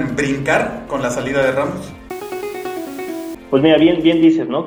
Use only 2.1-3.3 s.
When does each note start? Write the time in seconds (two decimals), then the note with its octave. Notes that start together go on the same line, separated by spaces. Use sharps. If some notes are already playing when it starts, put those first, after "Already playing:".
2.11 F#4
2.21 G#4
2.32 F#4
2.43 G#4
2.54 F#4
2.65 F#4
2.76 E4
2.87 C#4
2.99 F#4
3.08 E4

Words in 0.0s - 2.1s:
brincar con la salida de Ramos?